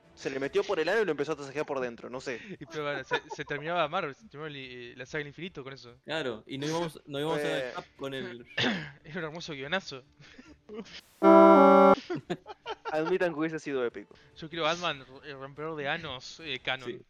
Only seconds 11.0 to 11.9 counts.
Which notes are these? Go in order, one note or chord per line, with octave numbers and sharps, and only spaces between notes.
G3 E4
C#4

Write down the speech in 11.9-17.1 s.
Admitan que hubiese sido épico. Yo quiero Batman, el rompedor de anos, eh, canon.